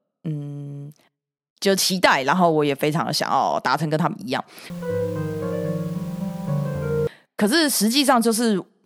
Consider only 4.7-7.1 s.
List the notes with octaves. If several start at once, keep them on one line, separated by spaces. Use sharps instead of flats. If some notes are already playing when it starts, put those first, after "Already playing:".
Already playing: F3 C#5
B4
G#2 C5
D#3 C5
F3 C#5
D5
F3 C#5
G3
G3
D3 C#5
C5
F2
A#4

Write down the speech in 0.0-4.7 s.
嗯就期待，然后我也非常的想要达成跟他们一样。